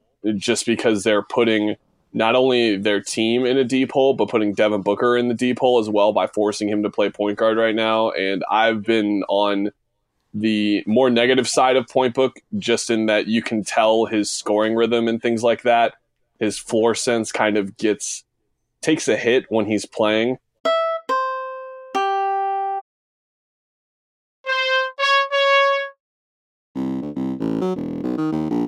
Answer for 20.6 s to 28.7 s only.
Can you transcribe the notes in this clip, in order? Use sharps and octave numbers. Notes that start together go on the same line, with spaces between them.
E5
C5
G4
C5
C#5
C#5
C2
D2
C2
A1
F#3
E1
B1
D#3
D#2
A#1